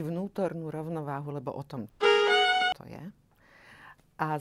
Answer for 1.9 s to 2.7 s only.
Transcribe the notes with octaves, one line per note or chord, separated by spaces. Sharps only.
G#4 A#4
F#5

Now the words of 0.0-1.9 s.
vnútornú rovnováhu, lebo o tom